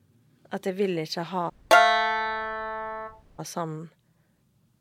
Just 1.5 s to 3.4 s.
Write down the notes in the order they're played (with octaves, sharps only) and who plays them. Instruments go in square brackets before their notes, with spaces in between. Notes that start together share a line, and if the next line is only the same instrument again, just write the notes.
[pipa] A3 F5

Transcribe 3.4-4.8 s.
sånn